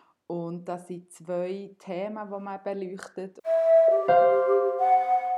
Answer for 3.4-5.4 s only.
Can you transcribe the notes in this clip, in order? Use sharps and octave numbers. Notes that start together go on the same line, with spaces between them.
E5
G4
C5 F5 C6
F#5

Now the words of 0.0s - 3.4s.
Und das sind zwei Themen, die man beleuchtet.